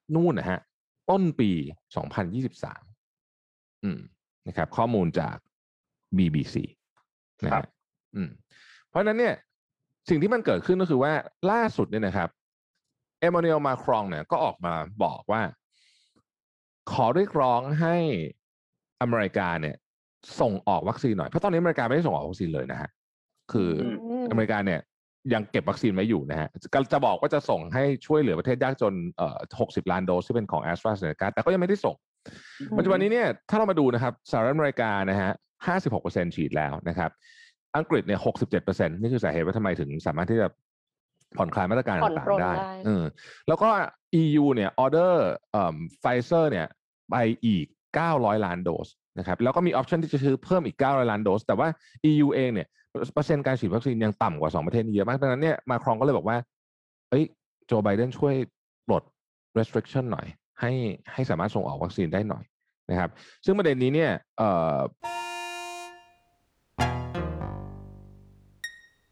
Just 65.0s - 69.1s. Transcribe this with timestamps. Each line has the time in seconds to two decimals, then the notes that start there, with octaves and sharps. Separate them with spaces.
65.04 F4 A#5
66.79 E2 B2 F5 G#5
67.15 D#2 F3
67.41 G1
68.64 A#6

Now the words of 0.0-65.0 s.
นู่นนะฮะ ต้นปี 2023อืม นะครับ ข้อมูลจาก BBC นะครัอืมเพราะนั้นเนี่ยสิ่งที่มันเกิดขึ้นก็คือว่าล่าสุดเนี่ยนะครับเอมมานูเอลมาครองเนี่ยก็ออกมาบอกว่าขอเรียกร้องให้อเมริกาเนี่ยส่งออกวัคซีนหน่อย เพราะตอนนี้อเมริกาไม่ได้ส่งออกวัคซีนเลยนะฮะคืออเมริกาเนี่ยยังเก็บวัคซีนไว้อยู่นะฮะจะบอกว่าจะส่งให้ช่วยเหลือประเทศยากจนเอ่อหกสิบล้านโดสที่เป็นของแอสตราเซเนกาแต่ก็ยังไม่ได้ส่งปัจจุบันนี้เนี่ยถ้าเรามาดูนะครับสหรัฐอเมริกานะฮะห้าสิบหกเปอร์เซ็นฉีดแล้วนะครับอังกฤษเนี่ยหกสิบเจ็ดเปอร์เซ็นนี่คือสาเหตุว่าทำไมถึงสามารถที่จะผ่อนคลายมาตรการต่างๆได้อืมแล้วก็ EU เนี่ยออเดอร์เอ่อไฟเซอร์เนี่ย ไปอีกเก้าร้อยล้านโดส นะครับแล้วก็มี option ที่จะซื้อเพิ่มอีก 900 ล้านโดส แต่ว่า EU เองเนี่ย เปอร์เซ็นต์การฉีดวัคซีนยังต่ำกว่า 2 ประเทศนี้เยอะมาก ดังนั้นเนี่ยมาครงก็เลยบอกว่า เอ้ยโจไบเดนช่วยปลด restriction หน่อย ให้ให้สามารถส่งออกวัคซีนได้หน่อยนะครับซึ่งประเด็นนี้เนี่ยเอ่อ